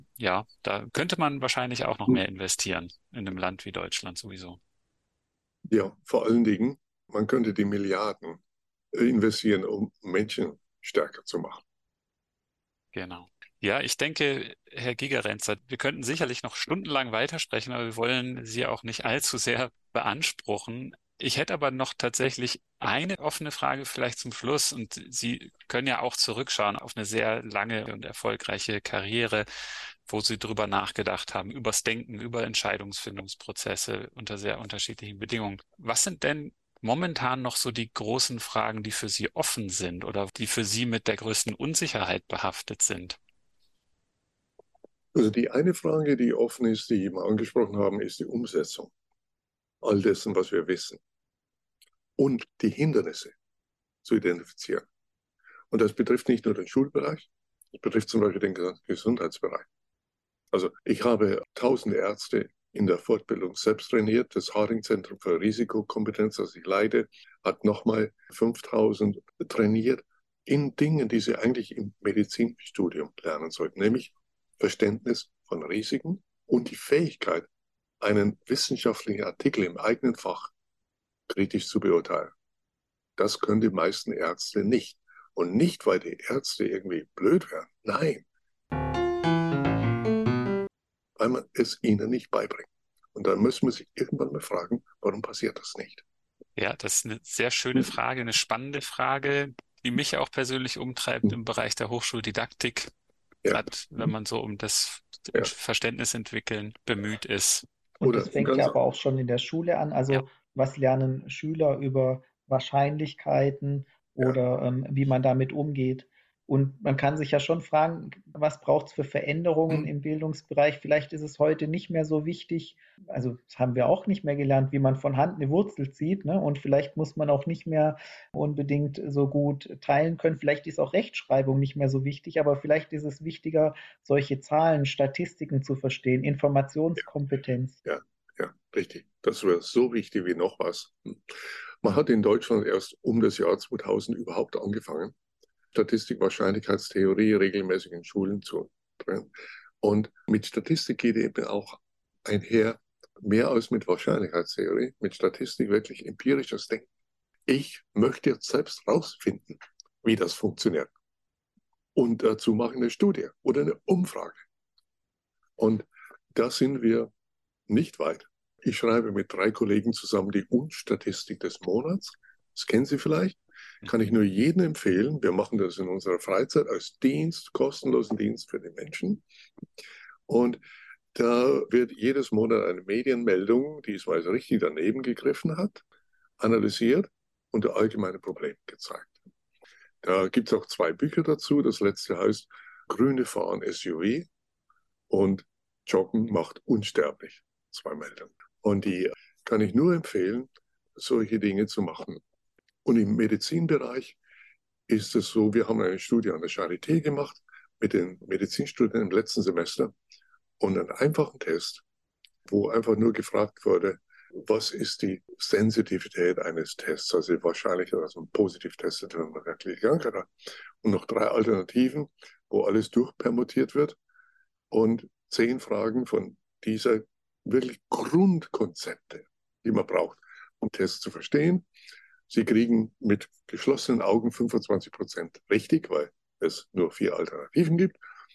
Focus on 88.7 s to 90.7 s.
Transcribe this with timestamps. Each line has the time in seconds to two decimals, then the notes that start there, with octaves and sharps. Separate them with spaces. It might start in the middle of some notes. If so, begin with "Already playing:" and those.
88.72 D1
88.94 F4
89.24 E3
89.52 C#3
89.65 A1
89.83 A#2
90.05 A3
90.26 B2
90.46 G3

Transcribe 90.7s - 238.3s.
weil man es ihnen nicht beibringt. Und dann müssen wir sich irgendwann mal fragen, warum passiert das nicht? Ja, das ist eine sehr schöne Frage, eine spannende Frage, die mich auch persönlich umtreibt hm. im Bereich der Hochschuldidaktik. Ja. Gerade wenn man so um das ja. Verständnis entwickeln bemüht ist. Und Oder das fängt ja aber auch schon in der Schule an. Also ja. was lernen Schüler über Wahrscheinlichkeiten oder ähm, wie man damit umgeht? Und man kann sich ja schon fragen, was braucht es für Veränderungen mhm. im Bildungsbereich? Vielleicht ist es heute nicht mehr so wichtig, also das haben wir auch nicht mehr gelernt, wie man von Hand eine Wurzel zieht. Ne? Und vielleicht muss man auch nicht mehr unbedingt so gut teilen können. Vielleicht ist auch Rechtschreibung nicht mehr so wichtig, aber vielleicht ist es wichtiger, solche Zahlen, Statistiken zu verstehen, Informationskompetenz. Ja, ja, richtig. Das wäre so wichtig wie noch was. Man hat in Deutschland erst um das Jahr 2000 überhaupt angefangen, Statistik, Wahrscheinlichkeitstheorie regelmäßig in Schulen zu. Und mit Statistik geht eben auch einher, mehr als mit Wahrscheinlichkeitstheorie, mit Statistik wirklich empirisches Denken. Ich möchte jetzt selbst rausfinden, wie das funktioniert. Und dazu mache ich eine Studie oder eine Umfrage. Und da sind wir nicht weit. Ich schreibe mit drei Kollegen zusammen die Unstatistik des Monats. Das kennen Sie vielleicht. Kann ich nur jedem empfehlen. Wir machen das in unserer Freizeit als Dienst, kostenlosen Dienst für die Menschen. Und da wird jedes Monat eine Medienmeldung, die es mal richtig daneben gegriffen hat, analysiert und der allgemeine Problem gezeigt. Da gibt es auch zwei Bücher dazu. Das letzte heißt Grüne fahren SUV und Joggen macht unsterblich. Zwei Meldungen. Und die kann ich nur empfehlen, solche Dinge zu machen. Und im Medizinbereich ist es so, wir haben eine Studie an der Charité gemacht mit den Medizinstudenten im letzten Semester und einen einfachen Test, wo einfach nur gefragt wurde, was ist die Sensitivität eines Tests, also die Wahrscheinlichkeit, dass man positiv testet, wenn man wirklich Krankheit hat. Und noch drei Alternativen, wo alles durchpermutiert wird und zehn Fragen von dieser wirklich Grundkonzepte, die man braucht, um Tests zu verstehen. Sie kriegen mit geschlossenen Augen 25 Prozent richtig, weil es nur vier Alternativen gibt.